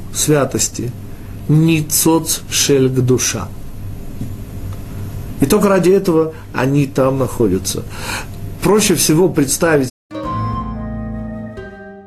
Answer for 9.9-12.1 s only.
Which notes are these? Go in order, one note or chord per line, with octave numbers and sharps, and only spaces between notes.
D4 D#4 C#5
G#1 F2 A2 B3 C4 C6
A1 C#3
D#5
G2 G4